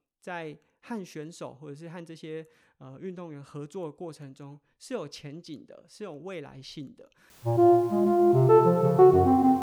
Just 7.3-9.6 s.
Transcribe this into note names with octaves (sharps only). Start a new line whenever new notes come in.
A#2
F4
G#3
F4
C3
A4
F3
C#3
F#4
F#2
C4
C4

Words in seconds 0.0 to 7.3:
在和选手或者是和这些呃运动员合作的过程中是有前景的，是有未来性的。